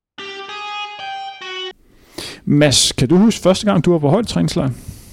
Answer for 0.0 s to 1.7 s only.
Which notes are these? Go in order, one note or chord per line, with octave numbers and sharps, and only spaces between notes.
G4
G#4
G5
F#4